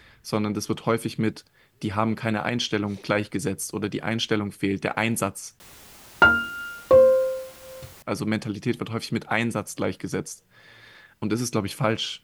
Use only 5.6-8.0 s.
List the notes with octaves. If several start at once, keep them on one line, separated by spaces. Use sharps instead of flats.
F6
C5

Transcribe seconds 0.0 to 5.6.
sondern das wird häufig mit, die haben keine Einstellung gleichgesetzt oder die Einstellung fehlt, der Einsatz.